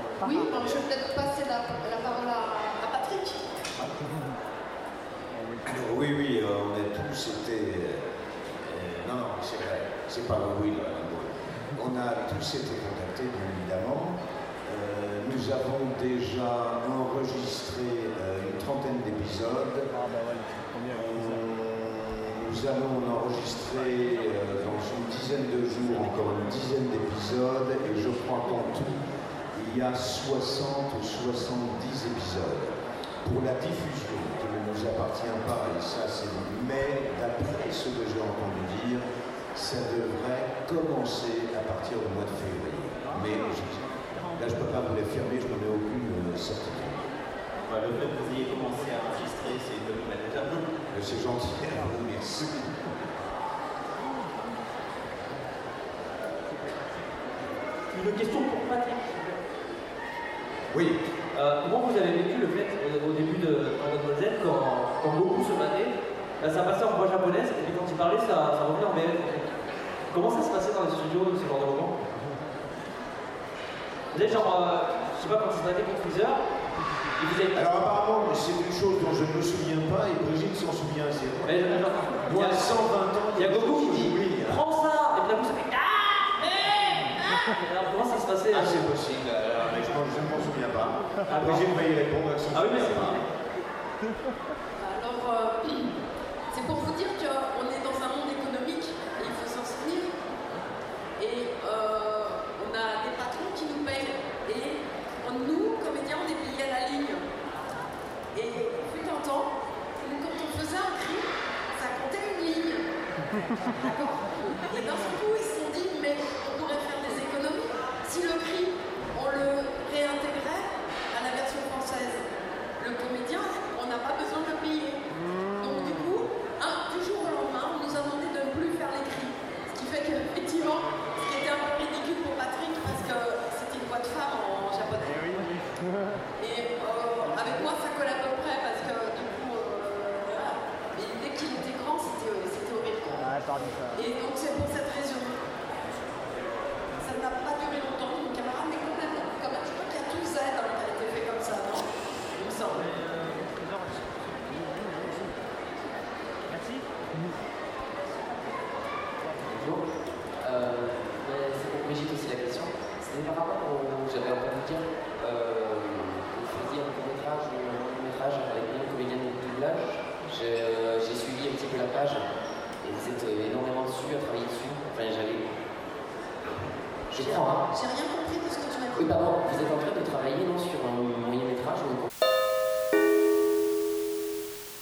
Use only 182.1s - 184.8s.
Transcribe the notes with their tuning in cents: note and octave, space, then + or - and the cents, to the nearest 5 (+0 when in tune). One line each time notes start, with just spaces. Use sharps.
C5 +0 D#5 +20
E4 +0 G#4 +0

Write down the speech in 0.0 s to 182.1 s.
Oui, je vais peut-être passer la, la parole à, à Patrick. Oui, oui, euh, on a tous été. euh, non, non, c'est vrai, c'est pas oui, là, là, On a tous été contactés, bien évidemment. Euh, nous avons déjà enregistré euh, une trentaine d'épisodes. Ah bah ouais, c'est Nous allons en enregistrer euh, dans une dizaine de jours encore une dizaine d'épisodes et je crois qu'en tout il y a 60 ou 70 épisodes. Pour la diffusion, qui ne nous appartient pas, et ça c'est mais d'après ce que j'ai entendu dire, ça devrait commencer à partir du mois de février. Mais là je ne peux pas vous l'affirmer, je n'en ai aucune euh, certitude. bah, Le fait que vous ayez commencé à enregistrer, c'est une bonne C'est gentil, à vous, merci. Une question pour Patrick. Oui. Euh, comment vous avez vécu le fait au, au début de Z quand, quand Goku se battait là, Ça passait en voix japonaise et puis quand il parlait ça, ça revenait en VF. Comment ça se passait dans les studios ce genre de moment Vous êtes genre, euh, je sais pas, quand il se battait contre Freezer, Alors apparemment, c'est une chose dont je ne me souviens pas et Brigitte s'en souvient assez. Mais, il y a- 120 ans, il y a Goku qui dit Oui, hein. Prends ça Et puis coup ça fait Ah Eh Alors comment ça se passait Ah, c'est possible, alors, mais je, ne m'en souviens pas. Brigitte va y répondre. elle s'en Ah oui, mais pas. Alors, euh, c'est pour vous dire qu'on est dans un monde économique et il faut s'en souvenir. Et euh, on a des patrons qui nous payent. Et nous, comédiens, on est payés à la ligne. Et fut un temps où quand on faisait un cri, ça comptait une ligne. D'accord Et d'un coup, ils se sont dit, mais on pourrait faire des économies si le cri, on le réintégrait à la version française. Le comédien, on n'a pas besoin de payer. Donc du coup, un, du jour au lendemain, on nous a demandé de ne plus faire les cris. Ce qui fait qu'effectivement, ce qui était un peu ridicule pour Patrick, parce que c'était une voix de femme en japonais. Et euh, avec moi, ça colle à peu près, parce que du coup, euh, voilà. Et dès qu'il était grand, c'était c'était Et donc c'est pour cette raison. Ça n'a pas duré longtemps, mon camarade, mais complètement. Quand même, je crois qu'il y a tout Z hein, qui a été fait comme ça, non? Merci. Donc, euh, de la page. Et vous êtes euh, énormément dessus, à travailler dessus. Enfin, j'allais. Je crois, hein. J'ai rien compris de ce que tu m'as Oui, dit. pardon, vous êtes en train de travailler non, sur un moyen métrage ou un court